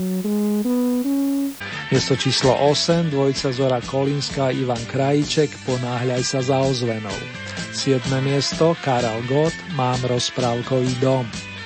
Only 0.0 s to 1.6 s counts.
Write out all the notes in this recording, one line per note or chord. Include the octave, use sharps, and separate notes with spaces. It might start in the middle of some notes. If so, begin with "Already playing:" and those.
Already playing: F#3
G#3
B3
C#4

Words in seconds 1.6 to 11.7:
Miesto číslo 8, dvojica Zora Kolinská, Ivan Krajíček, Ponáhľaj sa za ozvenou. 7. miesto, Karel Gott, Mám rozprávkový dom.